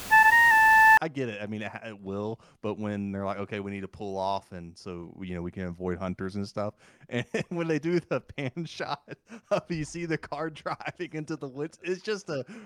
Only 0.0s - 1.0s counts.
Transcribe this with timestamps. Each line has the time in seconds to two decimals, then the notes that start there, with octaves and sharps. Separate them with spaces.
0.12 A5
0.24 A5
0.32 A#5
0.51 A5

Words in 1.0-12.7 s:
I get it. I mean, it, it will. But when they're like, okay, we need to pull off, and so you know we can avoid hunters and stuff. And when they do the pan shot of you see the car driving into the woods, it's just a,